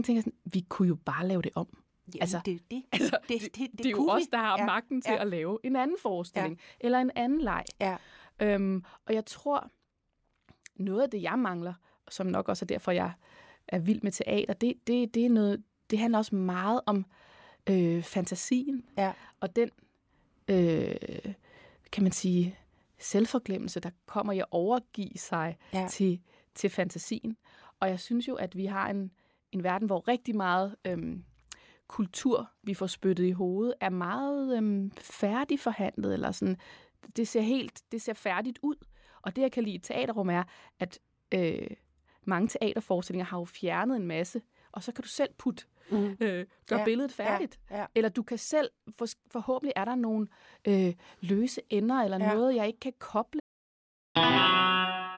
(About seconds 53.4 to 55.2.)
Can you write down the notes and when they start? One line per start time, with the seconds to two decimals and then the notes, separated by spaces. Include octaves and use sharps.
54.17 E3
54.23 B3
54.30 C3
54.36 F#3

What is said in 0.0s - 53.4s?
tænke sådan, vi kunne jo bare lave det om. Jamen, Altså, det, det, Altså, det, det, det, det, er jo kunne os, der har ja, magten til ja, at lave en anden forestilling, ja. eller en anden leg. Ja, Øhm, og jeg tror, noget af det, jeg mangler, som nok også er derfor, jeg er vild med teater, det, det, det, er noget, det handler også meget om øh, fantasien, ja, og den, øh, kan man sige, selvforglemmelse, der kommer i at overgive sig Ja. til, til fantasien. Og jeg synes jo, at vi har en, en verden, hvor rigtig meget øhm, kultur, vi får spyttet i hovedet, er meget øhm, færdigforhandlet, eller sådan, det ser helt, det ser færdigt ud. Og det, jeg kan lide i teaterrum, er, at øh, mange teaterforestillinger har jo fjernet en masse, og så kan du selv putte, mm. øh, gøre Ja, billedet færdigt. ja, ja. Eller du kan selv, for, forhåbentlig er der nogle øh, løse ender, eller Ja. noget, jeg ikke kan koble,